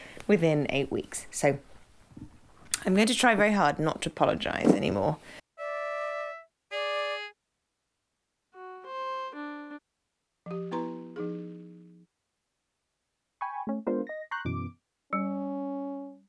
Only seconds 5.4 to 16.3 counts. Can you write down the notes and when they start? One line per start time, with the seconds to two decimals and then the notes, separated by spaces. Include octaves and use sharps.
5.59 D5 E5
6.72 G#4 D5
8.54 F#4
8.86 C5
9.35 D4
10.46 F3 G4
10.71 B3 E4 B4 A#5 C6
11.16 F3 D#4 G#4
13.41 G5 G#5 B5 C#6
13.67 A3 C#4
13.87 G#3 B3 D4 F4 A#4 C5
14.07 D#5 A#6
14.31 A#5 C6 C#6 F#6 G6
14.45 F#2 B2 E3 D6
15.13 G3 C#4